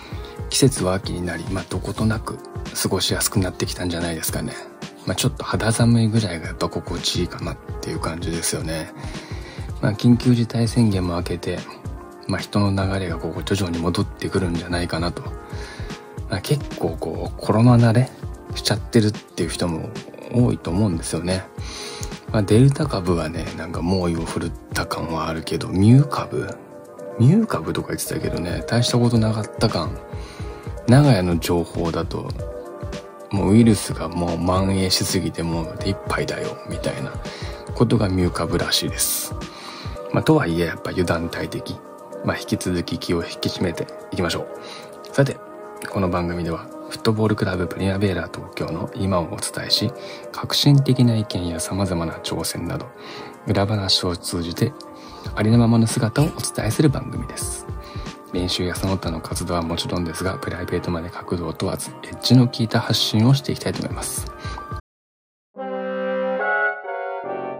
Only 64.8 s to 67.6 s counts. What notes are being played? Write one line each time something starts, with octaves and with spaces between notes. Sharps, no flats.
G3 C4 C5
G#4 C#5 D5 E5 F#5
G4 A#4 B4 C#5 F5 F#5
F#1 B1 C3 F#4 G4 D5